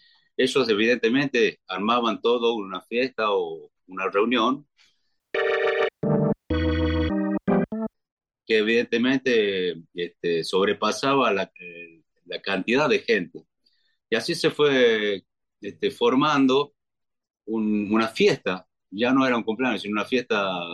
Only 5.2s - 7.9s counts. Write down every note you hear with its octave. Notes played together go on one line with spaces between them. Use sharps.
G4 A4 A#4 D5 D#5 F#5
D3 D#3 G3 A3
E2 D#4 B4 C#6
G3 D#4
F3 G3 G#3 B3 G4
A3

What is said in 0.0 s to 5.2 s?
ellos evidentemente armaban todo una fiesta o una reunión